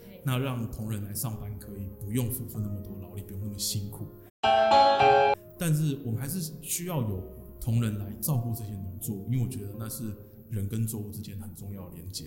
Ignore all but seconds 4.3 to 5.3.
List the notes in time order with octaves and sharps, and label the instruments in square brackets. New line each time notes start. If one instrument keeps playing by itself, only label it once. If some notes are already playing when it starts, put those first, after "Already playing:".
[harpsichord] A3 [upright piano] G5
[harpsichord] C#4 [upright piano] G#5
[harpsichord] C#3 [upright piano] G5